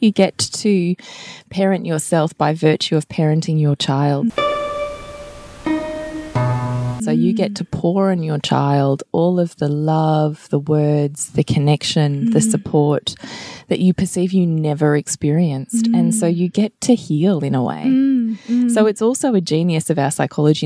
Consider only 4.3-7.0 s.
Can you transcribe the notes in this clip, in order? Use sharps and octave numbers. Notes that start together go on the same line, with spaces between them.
D5
D#4
B2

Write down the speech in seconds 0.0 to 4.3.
You get to parent yourself by virtue of parenting your child.